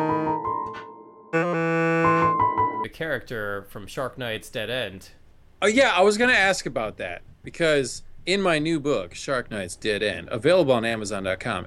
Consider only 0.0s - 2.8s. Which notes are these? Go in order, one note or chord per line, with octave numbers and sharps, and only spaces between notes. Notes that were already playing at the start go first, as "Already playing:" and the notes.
Already playing: D#3 A5 A#5
B5
A#5
C6
E3
F3
E3
C6
C6
B5
B5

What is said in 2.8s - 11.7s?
a character from Shark Knight's Dead End. Oh yeah, I was gonna ask about that because in my new book, Shark Knight's Dead End, available on Amazon.com